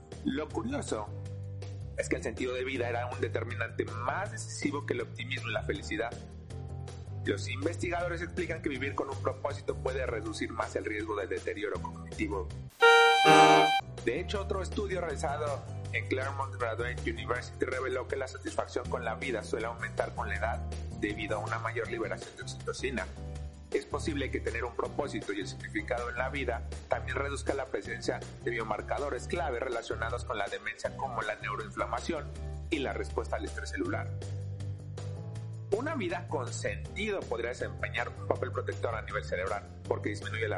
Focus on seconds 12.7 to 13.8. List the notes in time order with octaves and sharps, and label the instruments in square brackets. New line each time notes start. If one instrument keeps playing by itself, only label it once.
[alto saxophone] A#4 [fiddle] G5
[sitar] G2 G4 [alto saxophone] D#3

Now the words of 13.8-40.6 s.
De hecho, otro estudio realizado en Claremont Graduate University reveló que la satisfacción con la vida suele aumentar con la edad debido a una mayor liberación de oxitocina. Es posible que tener un propósito y el significado en la vida también reduzca la presencia de biomarcadores clave relacionados con la demencia como la neuroinflamación y la respuesta al estrés celular. Una vida con sentido podría desempeñar un papel protector a nivel cerebral porque disminuye la